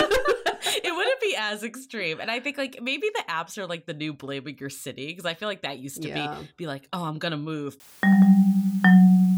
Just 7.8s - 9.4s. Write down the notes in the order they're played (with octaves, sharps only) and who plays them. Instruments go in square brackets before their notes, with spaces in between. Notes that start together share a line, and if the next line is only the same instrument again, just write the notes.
[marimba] G3
F#3
G3
F#3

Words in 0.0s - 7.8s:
it wouldn't be as extreme. And I think like maybe the apps are like the new blaming your city because I feel like that used to yeah. be be like, oh, I'm gonna move.